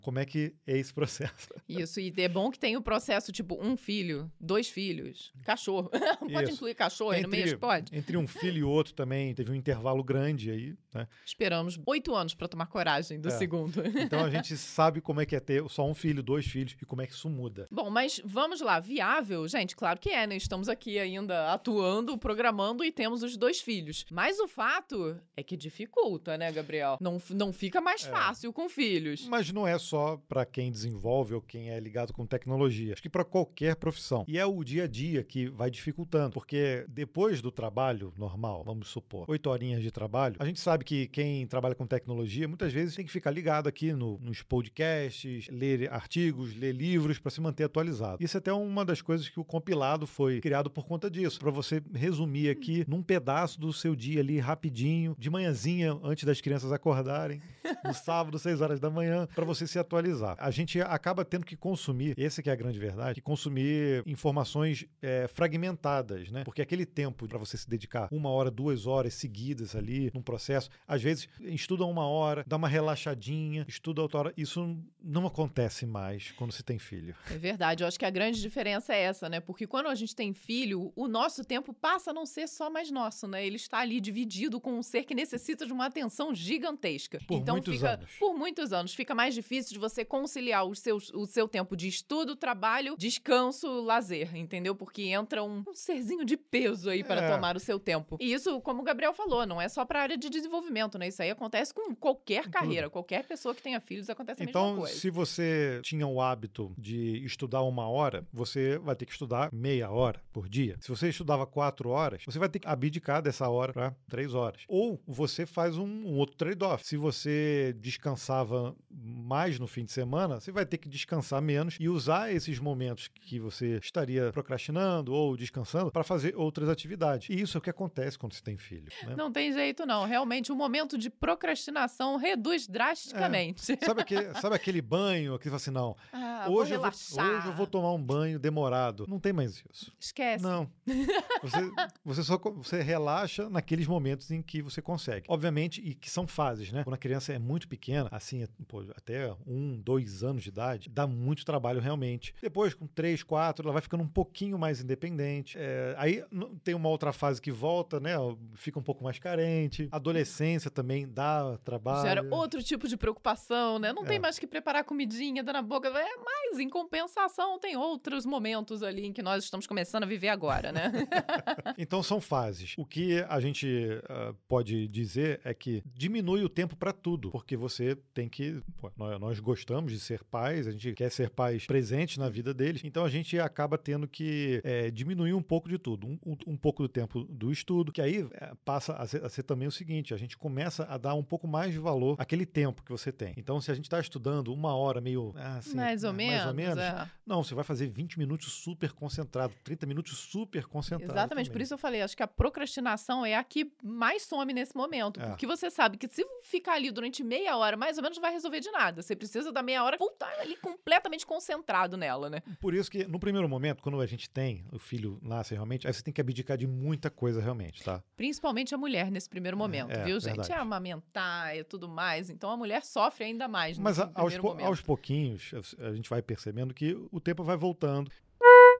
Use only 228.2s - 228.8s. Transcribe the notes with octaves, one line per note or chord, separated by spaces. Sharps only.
B4